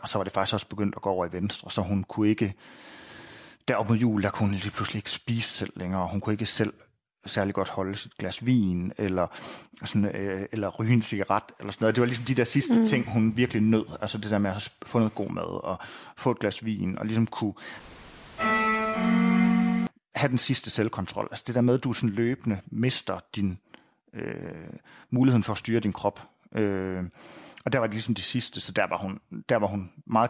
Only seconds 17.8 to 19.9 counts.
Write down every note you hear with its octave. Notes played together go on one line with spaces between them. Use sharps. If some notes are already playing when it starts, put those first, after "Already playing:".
A3 E5
F#3 A#3